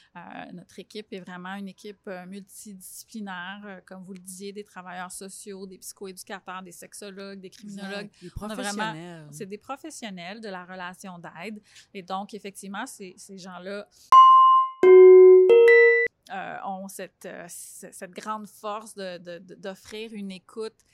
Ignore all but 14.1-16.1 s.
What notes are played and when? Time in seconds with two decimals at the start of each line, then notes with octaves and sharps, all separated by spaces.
14.12 C6
14.83 F#4
15.50 A#4
15.68 B6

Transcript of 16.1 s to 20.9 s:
euh, ont cette, euh, cette grande force de- de- de- d'offrir une écoute